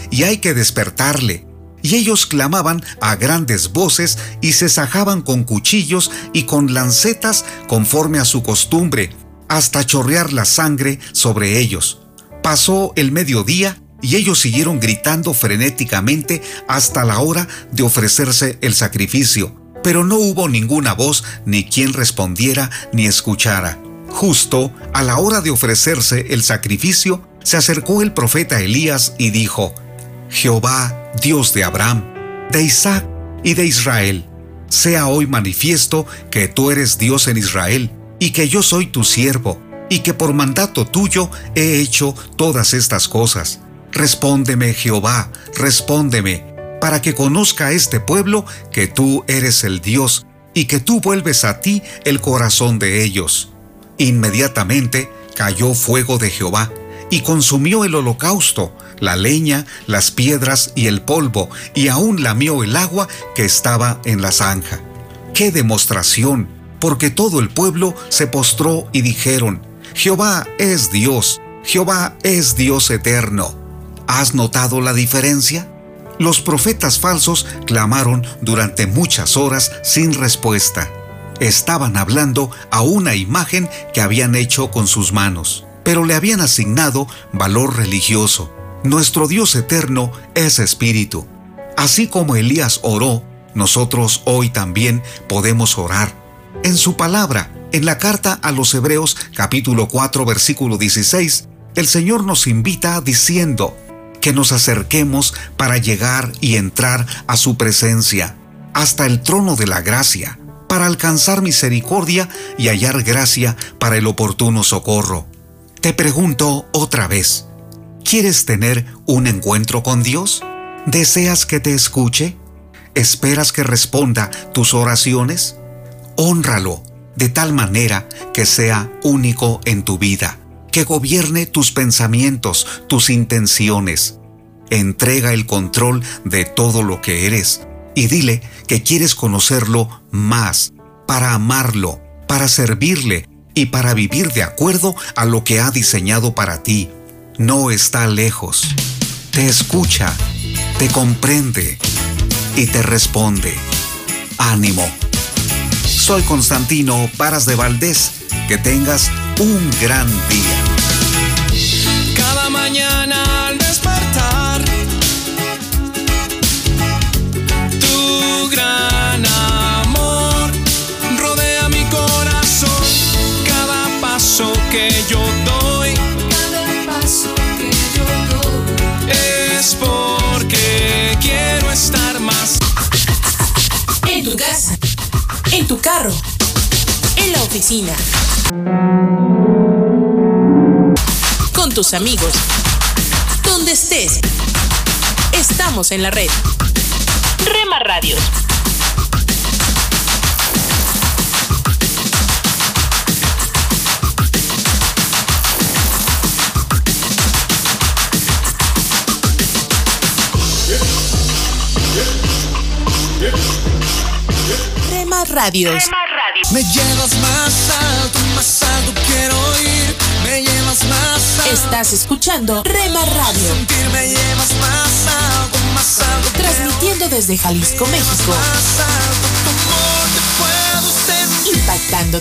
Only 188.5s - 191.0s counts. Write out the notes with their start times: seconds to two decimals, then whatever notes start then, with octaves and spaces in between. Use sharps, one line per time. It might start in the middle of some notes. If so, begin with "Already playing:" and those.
Already playing: F3
188.66 F#3
189.04 F#3
189.17 B3
189.30 A3
189.42 G#3
189.80 A3
189.87 B3
189.94 A3
190.17 F#3
190.35 B2
190.41 C#3
190.48 D3
190.56 F3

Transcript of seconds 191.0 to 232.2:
con tus amigos, donde estés. Estamos en la red. Rema Radios. Rema Radios. Me llevas más alto, más alto quiero ir. Me llevas más alto. Estás escuchando Rema Radio, Sentir me llevas más alto, más alto. quiero transmitiendo desde Jalisco, México, Más alto, tu amor te puedo sentir. impactando